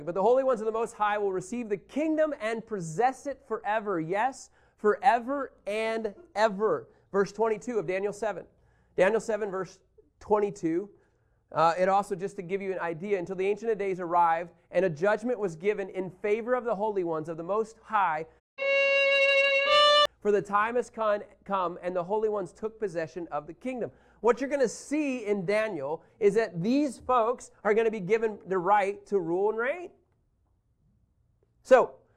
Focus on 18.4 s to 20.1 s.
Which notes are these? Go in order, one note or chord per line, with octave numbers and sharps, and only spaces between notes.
C#5
D5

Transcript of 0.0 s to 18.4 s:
But the holy ones of the Most High will receive the kingdom and possess it forever. Yes, forever and ever. Verse 22 of Daniel 7. Daniel 7, verse 22. Uh, it also, just to give you an idea, until the Ancient of Days arrived and a judgment was given in favor of the holy ones of the Most High,